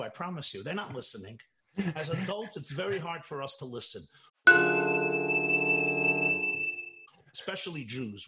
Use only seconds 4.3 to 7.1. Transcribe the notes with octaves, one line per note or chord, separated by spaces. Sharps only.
F#2 D3 F4 G#4 A4 F#6 E7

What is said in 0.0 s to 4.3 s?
I promise you. They're not listening. As adults, it's very hard for us to listen,